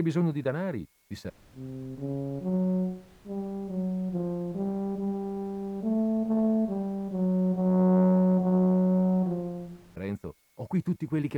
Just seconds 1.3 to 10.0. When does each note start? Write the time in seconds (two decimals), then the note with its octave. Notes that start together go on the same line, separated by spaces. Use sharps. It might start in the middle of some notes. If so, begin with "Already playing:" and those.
1.55 C3
1.98 C#3
2.41 F#3
3.27 G3
3.70 F#3
4.12 F3
4.54 G3
4.98 G3
5.83 A3
6.26 A3
6.68 G3
7.11 F#3
7.55 F#3
8.40 F#3
9.26 F3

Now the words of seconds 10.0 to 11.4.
Renzo, ho qui tutti quelli che